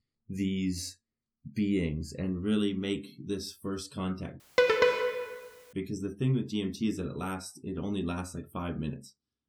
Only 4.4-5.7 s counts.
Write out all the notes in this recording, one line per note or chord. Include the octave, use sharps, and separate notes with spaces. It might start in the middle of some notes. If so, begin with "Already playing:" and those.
B4
A4
B4